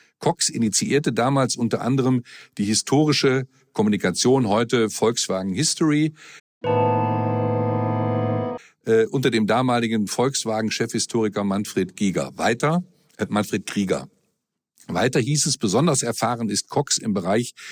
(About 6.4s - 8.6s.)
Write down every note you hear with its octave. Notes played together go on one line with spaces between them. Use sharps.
A2 D#3 A#3 B3 E4 B4 C5 A5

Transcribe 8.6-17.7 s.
äh, unter dem damaligen Volkswagen-Chefhistoriker Manfred Giger. Weiter, Manfred Krieger. Weiter hieß es, besonders erfahren ist Cox im Bereich